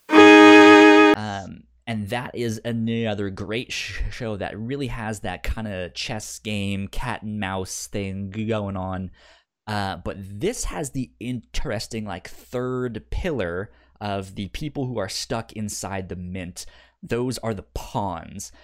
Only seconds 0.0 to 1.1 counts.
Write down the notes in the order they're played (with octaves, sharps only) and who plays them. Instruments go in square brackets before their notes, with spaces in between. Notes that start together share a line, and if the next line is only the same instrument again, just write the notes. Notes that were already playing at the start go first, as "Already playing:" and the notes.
[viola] D#4 G#4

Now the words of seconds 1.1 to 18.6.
Um, and that is another great sh- show that really has that kind of chess game, cat and mouse thing going on. Uh, but this has the interesting, like, third pillar of the people who are stuck inside the mint. Those are the pawns.